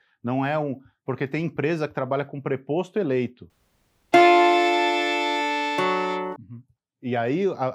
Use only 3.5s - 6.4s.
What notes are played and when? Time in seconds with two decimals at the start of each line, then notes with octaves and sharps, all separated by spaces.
4.14 D4 F4 A4
5.78 F#3